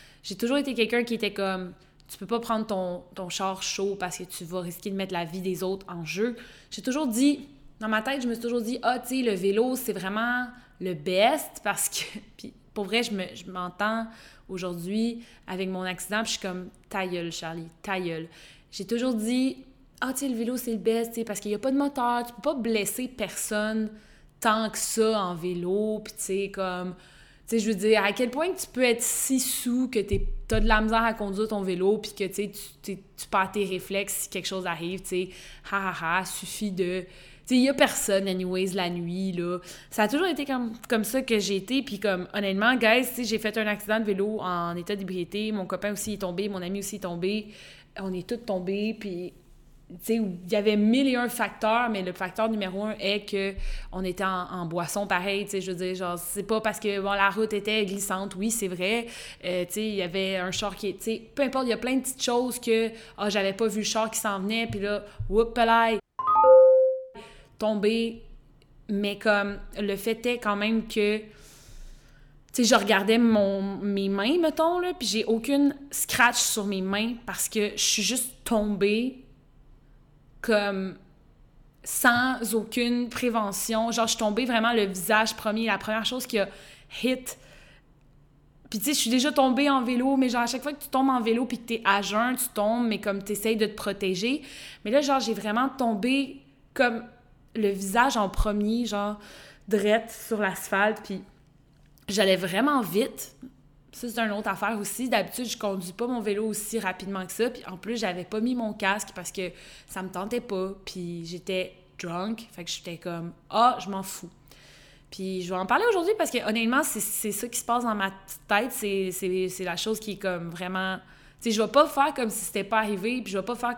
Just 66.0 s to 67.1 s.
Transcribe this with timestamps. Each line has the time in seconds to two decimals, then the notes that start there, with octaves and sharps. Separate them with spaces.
66.19 C6
66.27 D#6
66.35 A5
66.44 C5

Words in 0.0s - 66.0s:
J'ai toujours été quelqu'un qui était comme, tu peux pas prendre ton, ton char chaud parce que tu vas risquer de mettre la vie des autres en jeu. J'ai toujours dit, dans ma tête, je me suis toujours dit, ah, tu sais, le vélo, c'est vraiment le best parce que. Puis, pour vrai, je m'entends aujourd'hui avec mon accident, puis je suis comme ta gueule, Charlie, ta gueule. J'ai toujours dit Ah, tu sais, le vélo, c'est le best, parce qu'il n'y a pas de moteur, tu peux pas blesser personne tant que ça en vélo, puis tu sais, comme. Tu sais, je veux dire, à quel point tu peux être si sous que tu as de la misère à conduire ton vélo, puis que tu, tu perds tes réflexes si quelque chose arrive, tu sais, ha ha ha, suffit de il y a personne, anyways, la nuit, là. Ça a toujours été comme, comme ça que j'ai été. Puis comme, honnêtement, guys, j'ai fait un accident de vélo en état d'ébriété. Mon copain aussi est tombé, mon ami aussi est tombé. On est tous tombés, puis... il y avait mille et un facteurs, mais le facteur numéro un est que on était en, boisson pareil, je veux dire, genre, c'est pas parce que, bon, la route était glissante, oui, c'est vrai, euh, il y avait un char qui, tu peu importe, il y a plein de petites choses que, ah, j'avais pas vu le char qui s'en venait, puis là, whoop,